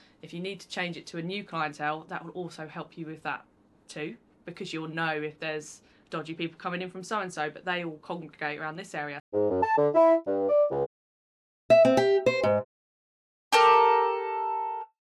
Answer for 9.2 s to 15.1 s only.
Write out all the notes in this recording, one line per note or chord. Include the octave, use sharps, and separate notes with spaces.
G#2
F#2
A5
D3
E4
G2
D5
C#2
E5
C4
G4
C5
G#2
G4 A4 A#4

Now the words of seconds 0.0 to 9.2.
If you need to change it to a new clientele, that will also help you with that too, because you'll know if there's dodgy people coming in from so and so, but they all congregate around this area.